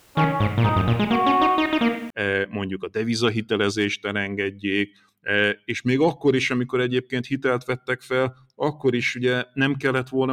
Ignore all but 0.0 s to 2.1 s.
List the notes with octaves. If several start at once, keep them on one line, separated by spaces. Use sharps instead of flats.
D#3 C#4
G#2
A#2
G#2 D#4
F#2
A#2
G#3
A#3 F#4
C#4
D#4
D#4
D#4
A#3